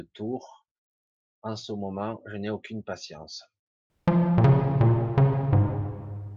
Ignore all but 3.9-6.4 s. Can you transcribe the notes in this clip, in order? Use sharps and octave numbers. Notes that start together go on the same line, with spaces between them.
F3
A#2
C#3
A#2
C#3
G#2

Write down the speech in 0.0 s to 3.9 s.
tour? En ce moment, je n'ai aucune patience.